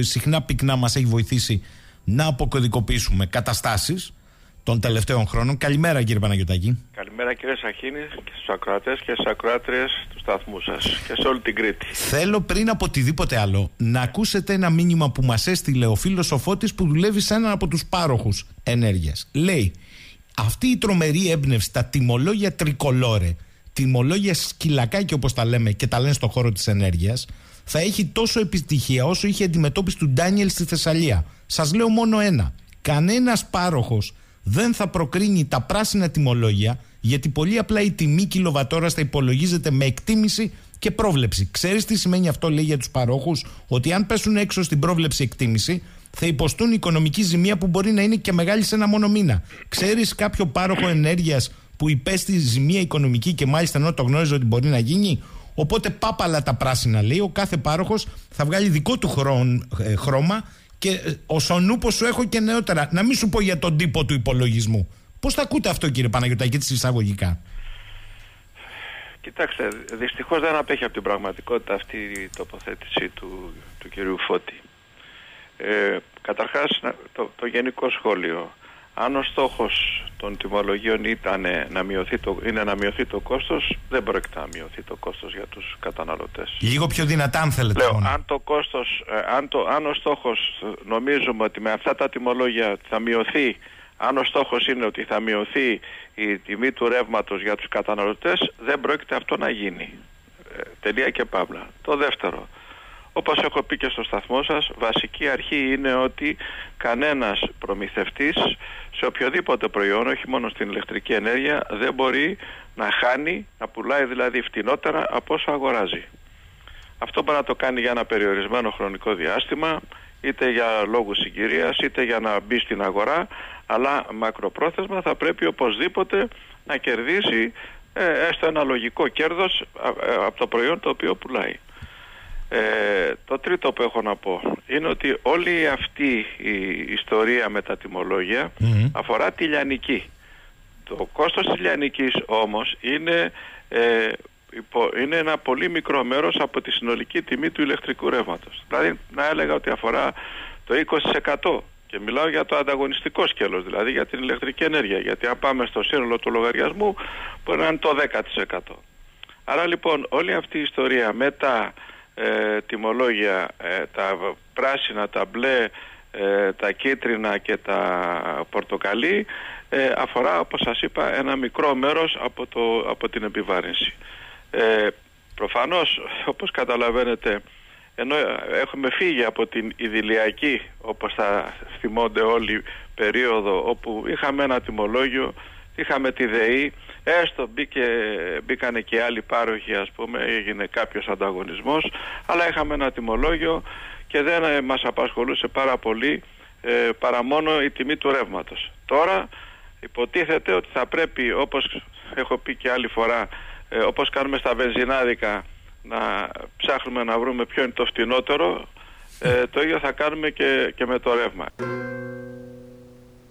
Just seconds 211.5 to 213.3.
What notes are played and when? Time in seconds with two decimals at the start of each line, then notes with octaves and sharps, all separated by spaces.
211.59 B2 C5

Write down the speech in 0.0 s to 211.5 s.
συχνά πυκνά μας έχει βοηθήσει να αποκωδικοποιήσουμε καταστάσεις των τελευταίων χρόνων. Καλημέρα κύριε Παναγιωτάκη. Καλημέρα κύριε Σαχίνη και στους ακροατές και στις ακροάτριες του σταθμού σας και σε όλη την Κρήτη. Θέλω πριν από οτιδήποτε άλλο να ακούσετε ένα μήνυμα που μας έστειλε ο φίλος ο Φώτης που δουλεύει σε έναν από τους πάροχους ενέργειας. Λέει αυτή η τρομερή έμπνευση, τα τιμολόγια τρικολόρε, τιμολόγια σκυλακάκι όπως τα λέμε και τα λένε στον χώρο της ενέργειας θα έχει τόσο επιτυχία όσο είχε αντιμετώπιση του Ντάνιελ στη Θεσσαλία. Σας λέω μόνο ένα. Κανένας πάροχος δεν θα προκρίνει τα πράσινα τιμολόγια γιατί πολύ απλά η τιμή κιλοβατόρα θα υπολογίζεται με εκτίμηση και πρόβλεψη. Ξέρεις τι σημαίνει αυτό, λέει για τους παρόχους, ότι αν πέσουν έξω στην πρόβλεψη εκτίμηση, θα υποστούν οικονομική ζημία που μπορεί να είναι και μεγάλη σε ένα μόνο μήνα. Ξέρεις κάποιο πάροχο ενέργειας που υπέστη ζημία οικονομική και μάλιστα ενώ το γνώριζε ότι μπορεί να γίνει; Οπότε πάπαλα τα πράσινα λέει, ο κάθε πάροχος θα βγάλει δικό του ε, χρώμα και ε, ο Σονούπος σου έχω και νεότερα. Να μην σου πω για τον τύπο του υπολογισμού. Πώς τα ακούτε αυτό, κύριε Παναγιωτάκη, έτσι εισαγωγικά; Κοιτάξτε, δυστυχώς δεν απέχει από την πραγματικότητα αυτή η τοποθέτηση του, του κυρίου Φώτη. Ε, καταρχάς, το, το γενικό σχόλιο. Αν ο στόχος των τιμολογίων ήταν να μειωθεί το, είναι να μειωθεί το κόστος, δεν πρόκειται να μειωθεί το κόστος για τους καταναλωτές. Λίγο πιο δυνατά αν θέλετε. Λέω, αν, το κόστος, ε, αν, το, αν ο στόχος νομίζουμε ότι με αυτά τα τιμολόγια θα μειωθεί αν ο στόχος είναι ότι θα μειωθεί η τιμή του ρεύματος για τους καταναλωτές, δεν πρόκειται αυτό να γίνει. Ε, τελεία και παύλα. Το δεύτερο, όπως έχω πει και στο σταθμό σας, βασική αρχή είναι ότι κανένας προμηθευτής σε οποιοδήποτε προϊόν, όχι μόνο στην ηλεκτρική ενέργεια, δεν μπορεί να χάνει, να πουλάει δηλαδή φτηνότερα από όσο αγοράζει. Αυτό μπορεί να το κάνει για ένα περιορισμένο χρονικό διάστημα, είτε για λόγους συγκυρίας, είτε για να μπει στην αγορά, αλλά μακροπρόθεσμα θα πρέπει οπωσδήποτε να κερδίσει ε, έστω ένα λογικό κέρδος ε, από το προϊόν το οποίο πουλάει. Ε, το τρίτο που έχω να πω είναι ότι όλη αυτή η ιστορία με τα τιμολόγια αφορά τη λιανική. Το κόστος της λιανικής όμως είναι, ε, είναι ένα πολύ μικρό μέρος από τη συνολική τιμή του ηλεκτρικού ρεύματος. Δηλαδή να έλεγα ότι αφορά το 20% και μιλάω για το ανταγωνιστικό σκέλος, δηλαδή για την ηλεκτρική ενέργεια. Γιατί αν πάμε στο σύνολο του λογαριασμού μπορεί να είναι το 10%. Άρα λοιπόν όλη αυτή η ιστορία με τα ε, τιμολόγια, ε, τα πράσινα, τα μπλε, ε, τα κίτρινα και τα πορτοκαλί ε, αφορά όπως σας είπα ένα μικρό μέρος από, το, από την επιβάρυνση. Ε, προφανώς όπως καταλαβαίνετε ενώ έχουμε φύγει από την ιδηλιακή όπως θα θυμώνται όλοι περίοδο όπου είχαμε ένα τιμολόγιο είχαμε τη ΔΕΗ, έστω μπήκε, μπήκανε και άλλοι πάροχοι ας πούμε, έγινε κάποιος ανταγωνισμός, αλλά είχαμε ένα τιμολόγιο και δεν ε, μας απασχολούσε πάρα πολύ ε, παρά μόνο η τιμή του ρεύματος. Τώρα υποτίθεται ότι θα πρέπει όπως έχω πει και άλλη φορά, ε, όπως κάνουμε στα βενζινάδικα να ψάχνουμε να βρούμε ποιο είναι το φτηνότερο ε, το ίδιο θα κάνουμε και, και με το ρεύμα.